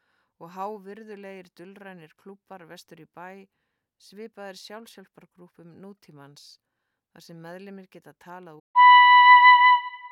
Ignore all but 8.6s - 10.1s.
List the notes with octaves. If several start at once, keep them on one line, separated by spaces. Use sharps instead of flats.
B5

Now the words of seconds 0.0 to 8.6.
og há virðulegir dullrænir klúpar vestur í bæ svipaðir sjálfsjálfargrúpum nútímans þar sem meðlemið geta talað